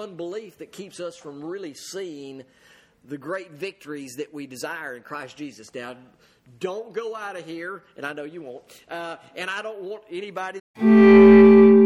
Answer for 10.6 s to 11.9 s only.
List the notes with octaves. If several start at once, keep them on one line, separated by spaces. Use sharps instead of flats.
A3 G4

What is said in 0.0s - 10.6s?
unbelief that keeps us from really seeing the great victories that we desire in Christ Jesus. Now, don't go out of here, and I know you won't. Uh, and I don't want anybody